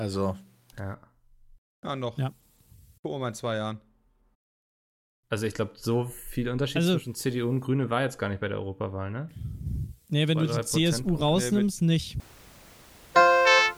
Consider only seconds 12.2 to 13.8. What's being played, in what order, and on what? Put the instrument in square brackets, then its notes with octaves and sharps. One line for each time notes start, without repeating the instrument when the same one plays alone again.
[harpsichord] F4 [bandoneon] C5
[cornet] A4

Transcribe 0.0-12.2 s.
Also, ja. Ja, noch. Ja. Gucken wir mal in zwei Jahren. Also ich glaube, so viel Unterschied Also- zwischen CDU und Grüne war jetzt gar nicht bei der Europawahl, ne? nee, wenn du die CSU rausnimmst, nicht.